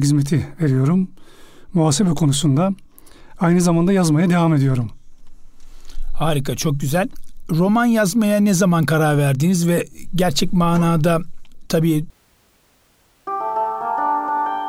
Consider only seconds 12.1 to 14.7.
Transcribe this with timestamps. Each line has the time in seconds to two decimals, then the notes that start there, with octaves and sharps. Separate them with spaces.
13.27 G4
13.40 A3
13.56 A3
13.81 A#3
13.98 D4
14.28 D4
14.46 G5